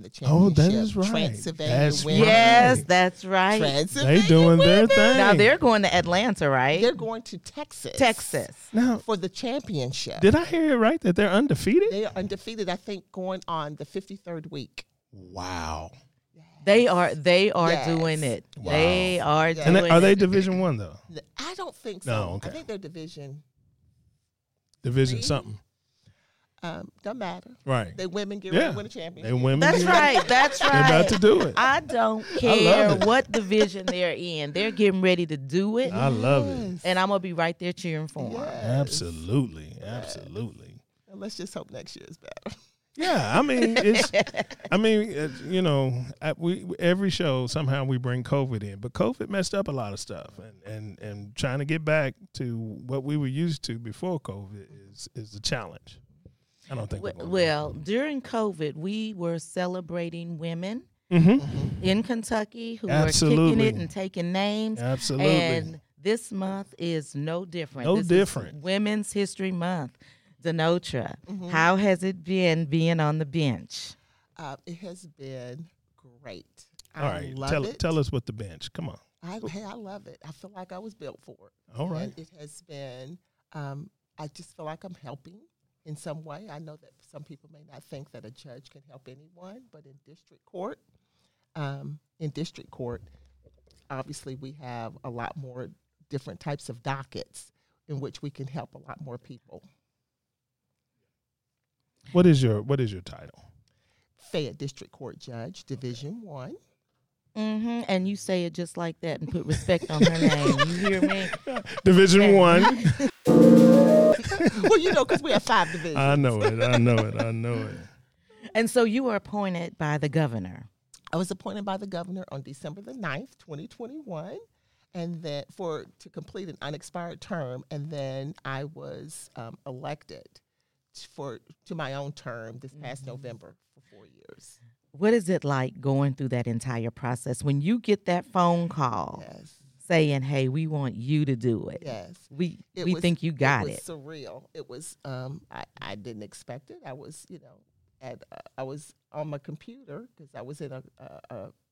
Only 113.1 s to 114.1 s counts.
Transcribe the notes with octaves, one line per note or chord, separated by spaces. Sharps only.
D3 F3 A#3 D#4 B4
C5
C5
C#5
D#5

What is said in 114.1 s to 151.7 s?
well, you know, because we have five divisions. I know it. I know it. I know it. And so you were appointed by the governor. I was appointed by the governor on December the 9th, 2021, and then for to complete an unexpired term, and then I was um, elected t- for to my own term this past November for four years. What is it like going through that entire process when you get that phone call Yes, saying, "Hey, we want you to do it. yes. We It we was- think you got it. it." Was surreal. It was. Um, I I didn't expect it. I was, you know, at uh, I was on my computer because I was in a, a, a